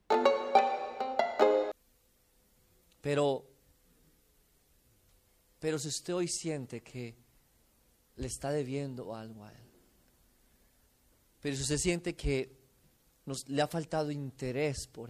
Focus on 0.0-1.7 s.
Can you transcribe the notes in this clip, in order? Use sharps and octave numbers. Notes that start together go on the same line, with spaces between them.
B3 F4 A4
C#5
B4 D5 G5
C4
E5 F5
D#4 G#4 C5